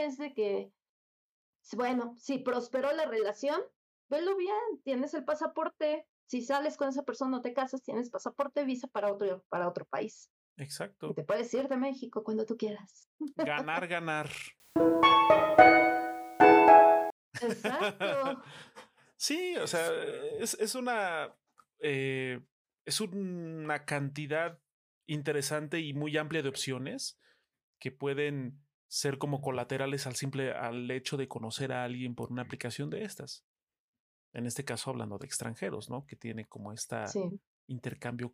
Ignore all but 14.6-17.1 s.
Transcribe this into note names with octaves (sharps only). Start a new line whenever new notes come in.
E4 B4
A5 C#6
D#5
E4 B4 D#5 F#5
E4 G#4 B4 F#5 A5
E5 G#5